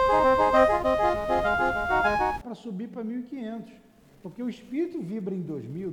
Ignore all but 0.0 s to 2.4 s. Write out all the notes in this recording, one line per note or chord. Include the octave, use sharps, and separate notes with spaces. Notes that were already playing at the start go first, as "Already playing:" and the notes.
Already playing: C5
D#4 G#4
C4
D#4 G#4
C4 D#5
F4 G#4
C4 D#5
F4 G#4
G#3
C4 F4 G#4
G#3 F5
C4 F4 G#4
G#3
D#4 F#4
G#3 G#5
D#4 F#4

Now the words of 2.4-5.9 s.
para subir para 1.500. Porque o espírito vibra em 2.000,